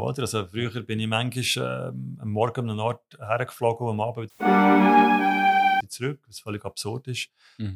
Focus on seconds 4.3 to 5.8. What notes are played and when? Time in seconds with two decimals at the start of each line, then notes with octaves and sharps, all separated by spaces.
4.42 G3 A#3 D4 F#5
4.81 G#5
5.21 G5